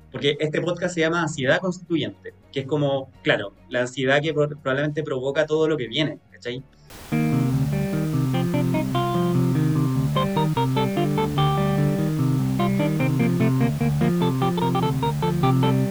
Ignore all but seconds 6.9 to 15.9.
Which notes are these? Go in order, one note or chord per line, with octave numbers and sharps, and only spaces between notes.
D#3 A#3
C3
D2
G3
D#3
C3
F3 C4
C3 D4
C2 D#4
C2 F4
F3
C3
D#3
C3
D2
G3 C5
D#3 A#4
C3 A#4
G3 A4
D3 F4
D2 A4
D2 G4
G3
D3
D#3
C3
C2
G3 F4
D#3 D4
C3 C4
F3 A#3
C3 A3
D2 A#3
D2 A#3
F3 A#3
C3 A4
F3 G4
A4
C3 A#4
G4
D2 A4
D2 A#4
F3 A4
C3 G4
G3 A4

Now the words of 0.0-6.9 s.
Porque este podcast se llama Ansiedad Constituyente. que es como, claro, la ansiedad que probablemente provoca todo lo que viene, ¿cachai?